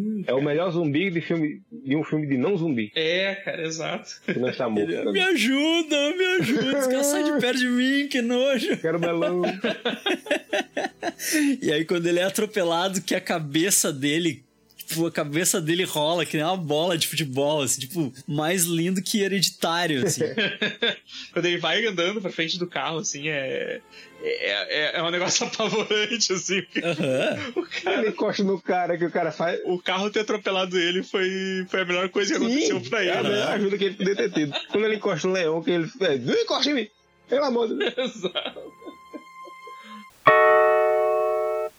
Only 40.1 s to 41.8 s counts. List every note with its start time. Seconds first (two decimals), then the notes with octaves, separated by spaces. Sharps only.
40.27 F#4 A4 D#5 C#6